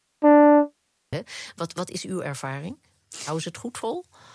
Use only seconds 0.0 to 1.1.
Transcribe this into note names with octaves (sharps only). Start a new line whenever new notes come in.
D4